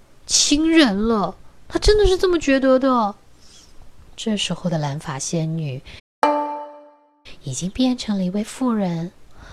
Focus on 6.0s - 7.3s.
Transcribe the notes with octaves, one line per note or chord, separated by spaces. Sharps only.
D4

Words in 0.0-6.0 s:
亲人了。他真的是这么觉得的。这时候的蓝发仙女